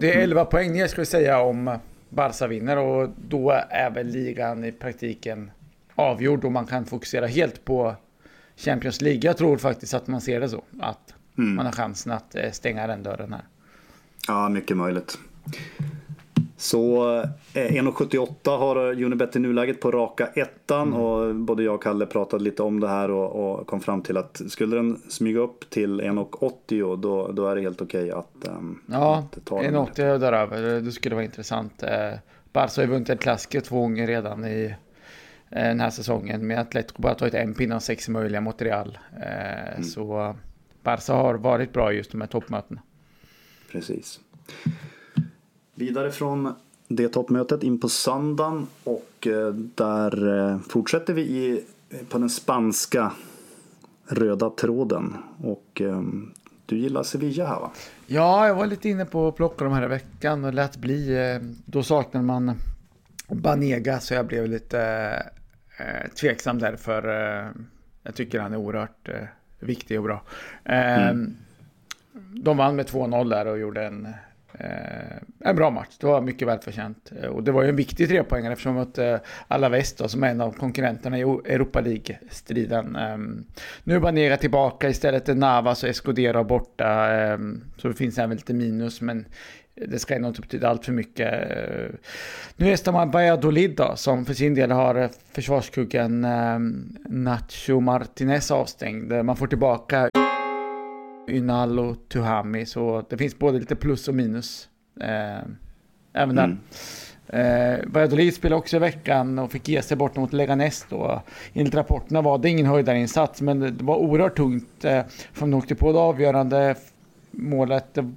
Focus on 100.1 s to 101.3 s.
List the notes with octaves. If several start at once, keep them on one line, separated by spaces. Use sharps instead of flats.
C4 G#4 C#5